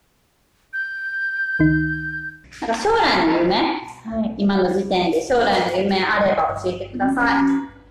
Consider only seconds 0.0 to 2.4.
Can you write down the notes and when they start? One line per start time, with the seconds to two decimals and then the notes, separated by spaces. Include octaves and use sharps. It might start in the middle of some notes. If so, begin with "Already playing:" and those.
0.73 G6
1.59 C#2 D#3 D#4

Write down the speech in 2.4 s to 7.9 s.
か将来の夢、はい。今の時点で将来の夢あれば教えてください。